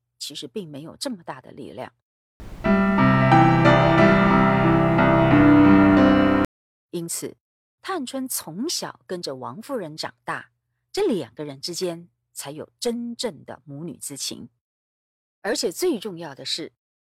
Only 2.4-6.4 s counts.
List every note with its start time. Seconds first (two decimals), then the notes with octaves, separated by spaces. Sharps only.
2.64 G3 E5
2.98 C3
3.21 E5
3.32 E3 G5
3.65 C2 D5
3.98 G3 E5
4.31 C3
4.64 E3
4.98 C2
5.31 G2
5.65 G3
5.97 C4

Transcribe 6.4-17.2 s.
因此，探春从小跟着王夫人长大，这两个人之间才有真正的母女之情。而且最重要的是，